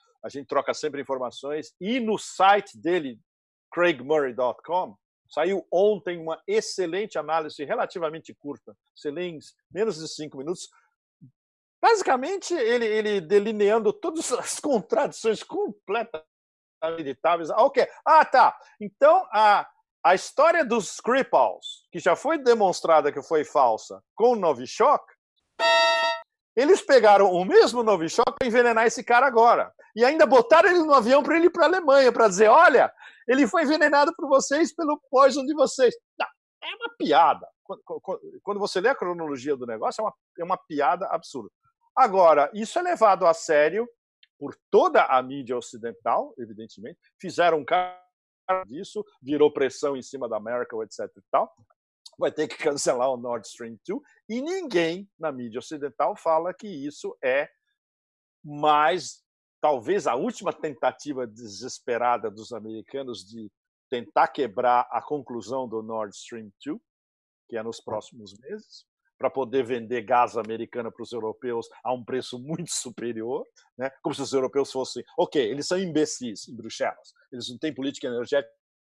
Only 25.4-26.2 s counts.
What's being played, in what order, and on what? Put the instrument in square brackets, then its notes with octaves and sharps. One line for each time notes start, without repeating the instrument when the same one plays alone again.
[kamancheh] E5 A#5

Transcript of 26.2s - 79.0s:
eles pegaram o mesmo Novichok para envenenar esse cara agora. E ainda botaram ele no avião para ele ir para a Alemanha, para dizer: olha, ele foi envenenado por vocês pelo poison de vocês. Não, é uma piada. Quando você lê a cronologia do negócio, é uma, é uma piada absurda. Agora, isso é levado a sério por toda a mídia ocidental, evidentemente. Fizeram um caso disso, virou pressão em cima da América, etc. e tal. Vai ter que cancelar o Nord Stream 2. E ninguém na mídia ocidental fala que isso é mais, talvez, a última tentativa desesperada dos americanos de tentar quebrar a conclusão do Nord Stream 2, que é nos próximos meses para poder vender gás americano para os europeus a um preço muito superior, né? como se os europeus fossem, ok, eles são imbecis em Bruxelas, eles não têm política energética,